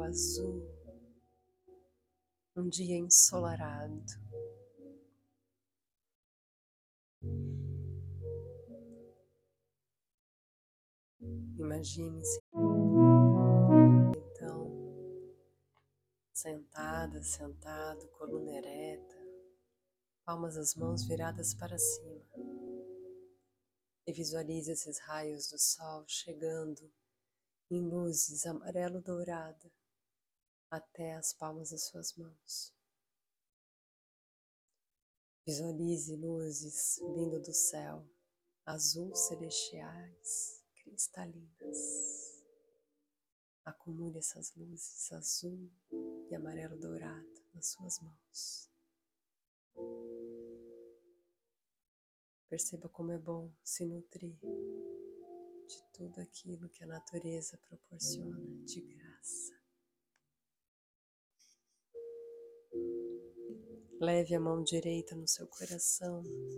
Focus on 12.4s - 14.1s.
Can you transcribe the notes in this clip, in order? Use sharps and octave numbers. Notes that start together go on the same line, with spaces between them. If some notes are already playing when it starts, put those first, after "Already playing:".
A2 E3 G#3 E4
B2 F#3 E4
B2 F#3
B2 F#3 D#4